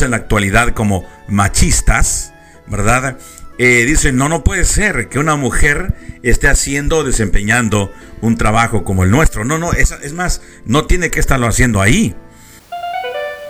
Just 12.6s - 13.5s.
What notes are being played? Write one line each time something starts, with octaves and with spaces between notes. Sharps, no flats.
F5
F5
F#5
B4
D5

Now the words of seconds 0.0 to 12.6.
en la actualidad como machistas, ¿verdad? Eh, dicen, no, no puede ser que una mujer esté haciendo o desempeñando un trabajo como el nuestro. No, no, es, es más, no tiene que estarlo haciendo ahí.